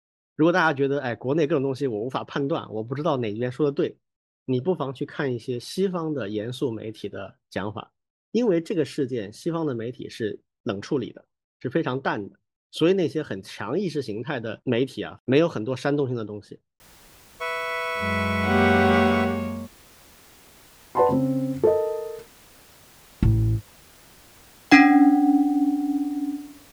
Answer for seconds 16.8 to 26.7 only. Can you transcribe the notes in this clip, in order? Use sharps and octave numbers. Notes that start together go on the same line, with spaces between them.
B4 E5 C#6
F#2 G#3
A#3 G4 C#5 F#5
B4 D5 F#5 A5 B5 C6
C#3 C4
A4 A#4 D#5
A1
C#4 D4 F#5